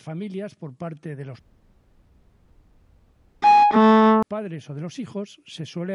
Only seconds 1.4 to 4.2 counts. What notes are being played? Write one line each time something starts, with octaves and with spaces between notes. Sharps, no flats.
G#5
A3